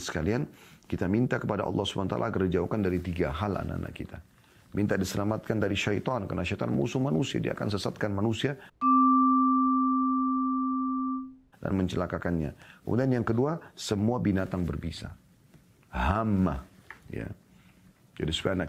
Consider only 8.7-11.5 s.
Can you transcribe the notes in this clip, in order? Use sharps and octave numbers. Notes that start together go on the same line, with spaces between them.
C4 D6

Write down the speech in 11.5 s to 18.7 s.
dan mencelakakannya. Kemudian yang kedua, semua binatang berbisa. Hama. Ya. Jadi supaya anak